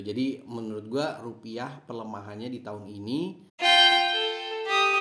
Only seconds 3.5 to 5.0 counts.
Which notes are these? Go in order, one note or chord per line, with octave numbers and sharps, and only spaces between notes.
F4 G5
A4
G4 D#6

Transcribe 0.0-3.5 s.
Jadi menurut gua rupiah pelemahannya di tahun ini